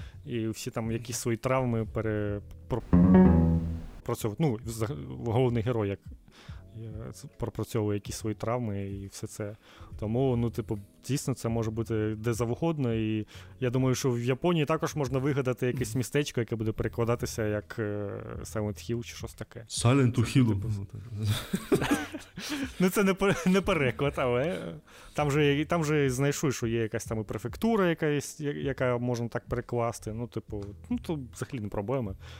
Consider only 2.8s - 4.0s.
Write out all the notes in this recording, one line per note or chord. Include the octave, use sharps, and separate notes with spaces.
F2
F#2
F#3
E2